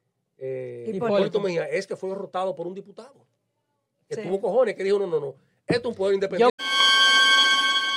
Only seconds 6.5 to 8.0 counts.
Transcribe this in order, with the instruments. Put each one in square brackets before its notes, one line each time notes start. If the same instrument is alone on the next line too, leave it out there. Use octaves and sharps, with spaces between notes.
[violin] C#6 G6